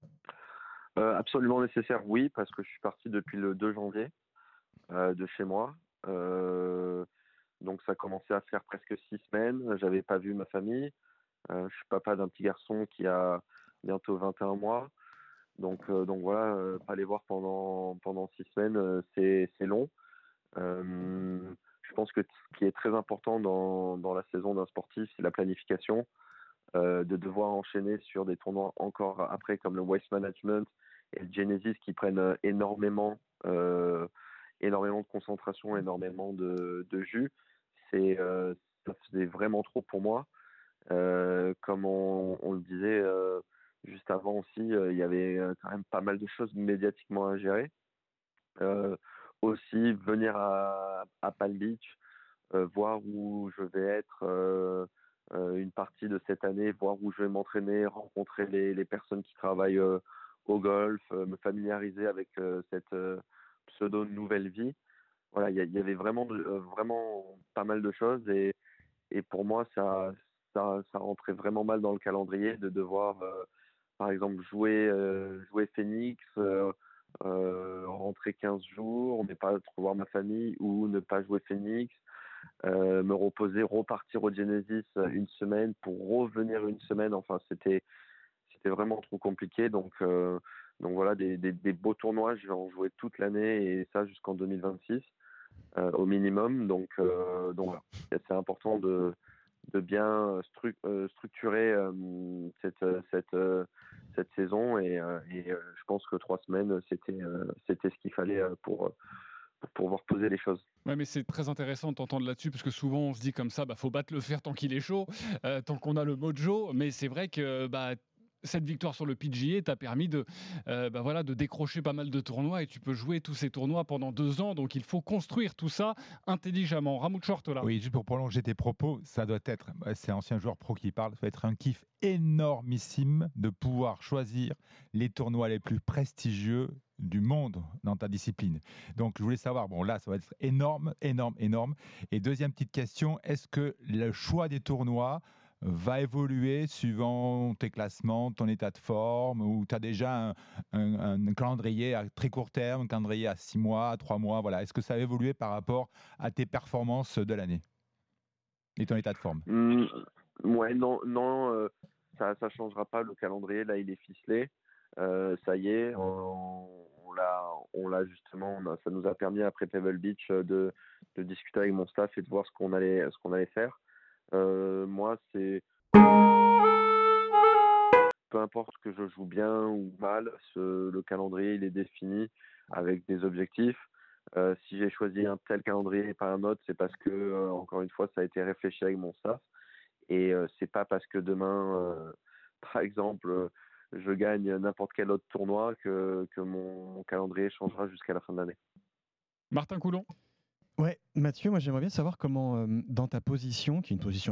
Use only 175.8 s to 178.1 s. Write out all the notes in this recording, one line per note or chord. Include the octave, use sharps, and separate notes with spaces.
G#3 G#4 A#4
G#4
A4
G#4
A4
G#4
B4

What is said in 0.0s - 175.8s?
Euh, Absolument nécessaire, oui, parce que je suis parti depuis le 2 janvier de chez moi. donc ça commençait à faire presque six semaines. J'avais pas vu ma famille. je suis papa d'un petit garçon qui a bientôt 21 mois. Donc, euh, donc voilà, euh, pas les voir pendant, pendant six semaines, euh, c'est long. je pense que ce qui est très important dans, dans la saison d'un sportif, c'est la planification. de devoir enchaîner sur des tournois encore après comme le Waste Management et le Genesis qui prennent énormément, énormément de concentration, énormément de, de jus. C'est vraiment trop pour moi. comme on, le disait Juste avant aussi, euh, il y avait euh, quand même pas mal de choses médiatiquement à gérer. Euh, aussi, venir à, à Palm Beach, voir où je vais être une partie de cette année, voir où je vais m'entraîner, rencontrer les, les, personnes qui travaillent au golf, me familiariser avec cette pseudo nouvelle vie. Voilà, il y, avait vraiment, vraiment pas mal de choses et, et pour moi, ça, ça, ça, rentrait vraiment mal dans le calendrier de devoir par exemple jouer, euh, jouer Phoenix, euh, euh, rentrer 15 jours, ne pas revoir ma famille ou ne pas jouer Phoenix, me reposer, repartir au Genesis une semaine pour revenir une semaine. Enfin, c'était c'était vraiment trop compliqué. Donc donc voilà, des, des, beaux tournois, je vais en jouer toute l'année et ça jusqu'en 2026 au minimum. Donc donc voilà, c'est important de de bien euh, structurer euh, cette, euh, cette, cette saison et, je pense que trois semaines c'était c'était ce qu'il fallait pour pour pouvoir poser les choses. Ouais, mais c'est très intéressant de t'entendre là-dessus parce que souvent on se dit comme ça, bah faut battre le fer tant qu'il est chaud, tant qu'on a le mojo. Mais c'est vrai que bah cette victoire sur le PGA t'a permis de, euh, bah voilà, de décrocher pas mal de tournois et tu peux jouer tous ces tournois pendant deux ans. Donc il faut construire tout ça intelligemment. Ramoud Short là. Oui, juste pour prolonger tes propos, ça doit être, bah, c'est ancien joueur pro qui parle, ça va être un kiff énormissime de pouvoir choisir les tournois les plus prestigieux du monde dans ta discipline. Donc je voulais savoir, bon là ça va être énorme, énorme, énorme. Et deuxième petite question, est-ce que le choix des tournois va évoluer suivant tes classements, ton état de forme, ou tu as déjà un, calendrier à très court terme, un calendrier à six mois, à trois mois. Voilà. Est-ce que ça va évoluer par rapport à tes performances de l'année et ton état de forme? Mmh, Ouais, non, non euh, ça ne changera pas. Le calendrier, là, il est ficelé. Euh, ça y est, on, on l'a justement, ça nous a permis après Pebble Beach de, de, discuter avec mon staff et de voir ce qu'on allait, ce qu'on allait faire. Euh, moi, c'est